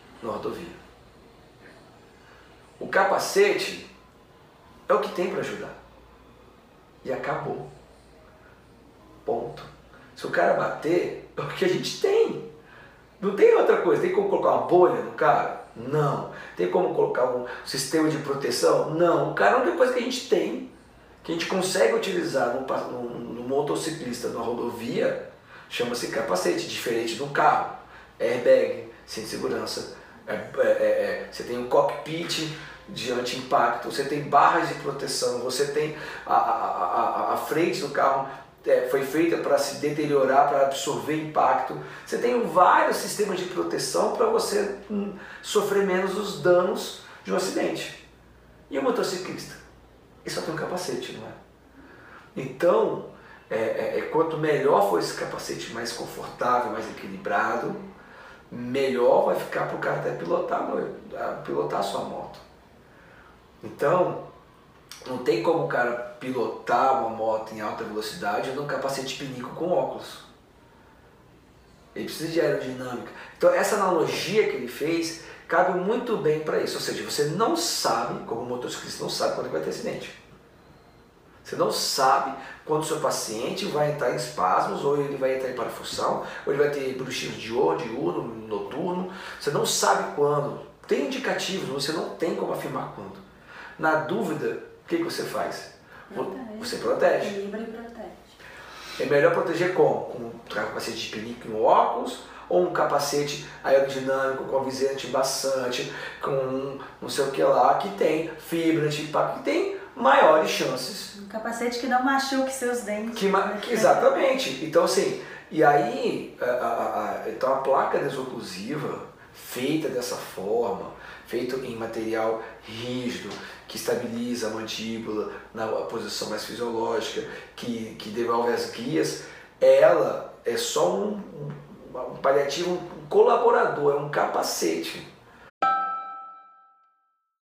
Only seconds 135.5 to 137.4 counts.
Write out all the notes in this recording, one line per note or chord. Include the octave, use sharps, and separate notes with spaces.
G5 E6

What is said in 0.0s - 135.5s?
na rodovia. O capacete é o que tem para ajudar. E acabou. Ponto. Se o cara bater, é o que a gente tem. Não tem outra coisa. Tem como colocar uma bolha no cara? Não. Tem como colocar um sistema de proteção? Não. O cara é a única coisa que a gente tem que a gente consegue utilizar no, motociclista na rodovia chama-se capacete, diferente do carro. Airbag, sem segurança. É, é, é, é, você tem um cockpit de anti-impacto, você tem barras de proteção, você tem a, a, a, a frente do carro é, foi feita para se deteriorar, para absorver impacto. Você tem vários sistemas de proteção para você hum, sofrer menos os danos de um acidente. E o motociclista? E só tem um capacete, não é? Então, é, é, é, quanto melhor for esse capacete, mais confortável, mais equilibrado, melhor vai ficar para o cara até pilotar, pilotar a sua moto. Então, não tem como o cara pilotar uma moto em alta velocidade num capacete pinico com óculos. Ele precisa de aerodinâmica. Então, essa analogia que ele fez, cabe muito bem para isso. Ou seja, você não sabe, como motociclista não sabe quando vai ter acidente. Você não sabe quando o seu paciente vai entrar em espasmos, ou ele vai entrar em parafusão, ou ele vai ter bruxismo de diurno, noturno. Você não sabe quando. Tem indicativos, você não tem como afirmar quando. Na dúvida, o que, que você faz? Protege. Você protege. Equilibra e protege. É melhor proteger como? Com capacete de pinico no óculos, ou um capacete aerodinâmico com viseira antibaçante, com não sei o que lá, que tem fibra antipaco, que tem maiores chances. Um capacete que não machuque seus dentes. Que, que- exatamente. Então assim, e aí, a, a- a- então a placa desoclusiva, feita dessa forma, feito em material rígido, que estabiliza a mandíbula na posição mais fisiológica, que, que devolve as guias, ela é só um, um, um paliativo, um colaborador, é um capacete.